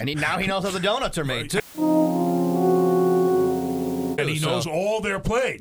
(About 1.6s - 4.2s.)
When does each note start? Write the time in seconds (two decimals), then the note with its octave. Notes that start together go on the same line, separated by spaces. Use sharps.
1.77 C#3 F3 C4 D#4
2.15 F4
2.54 F#4
3.29 F2 C#3 F#3 C4